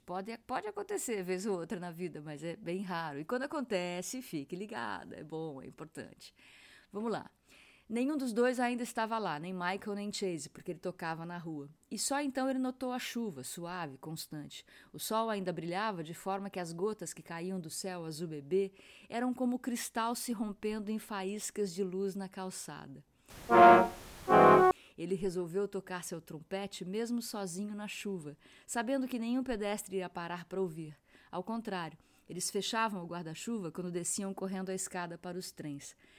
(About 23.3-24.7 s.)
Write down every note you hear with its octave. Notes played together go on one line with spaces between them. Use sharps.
A2 F#3 A#3 F4
G2 E3 G#3 C4 F#4